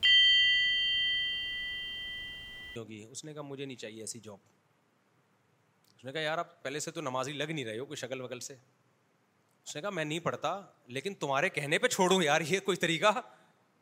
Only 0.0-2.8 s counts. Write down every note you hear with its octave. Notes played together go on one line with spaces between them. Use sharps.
B6 F7 G7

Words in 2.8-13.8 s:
ہوگی اس نے کہا مجھے نہیں چاہیے ایسی جاب اس نے کہا یار آپ پہلے سے تو نماز ہی لگ نہیں رہے ہو کوئی شکل وکل سے اس نے کہا میں نہیں پڑھتا لیکن تمہارے کہنے پہ چھوڑوں یار یہ کوئی طریقہ